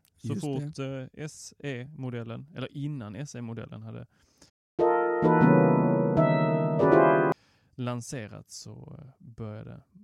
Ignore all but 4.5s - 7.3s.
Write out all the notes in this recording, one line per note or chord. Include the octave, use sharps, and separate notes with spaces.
F4 A4 A#4 D#5
E3 A#3 D#4 F#4 A4 B4
C#3 E3 G3 A#3 B3 C#4
D#3 D#4 E5
C#4 F#4 G#4 B4 D5
C#4 E4 F4 G4 G#4 C5